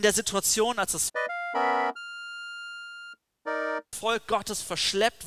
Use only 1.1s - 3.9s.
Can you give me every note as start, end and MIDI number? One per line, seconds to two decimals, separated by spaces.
1.15 1.26 71
1.15 1.26 74
1.15 1.26 75
1.29 1.54 77
1.54 1.90 59
1.54 1.90 61
1.54 1.90 70
1.54 1.90 76
1.54 1.90 83
1.96 3.13 89
3.46 3.78 63
3.46 3.78 70
3.46 3.78 74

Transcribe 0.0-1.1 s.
der Situation, als das